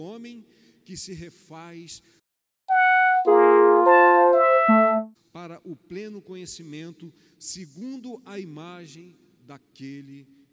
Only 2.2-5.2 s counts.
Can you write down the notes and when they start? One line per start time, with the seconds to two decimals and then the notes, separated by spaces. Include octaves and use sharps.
2.70 F#5
3.27 A#3 F4 G#4
3.86 C5 A5
4.33 E5
4.68 A3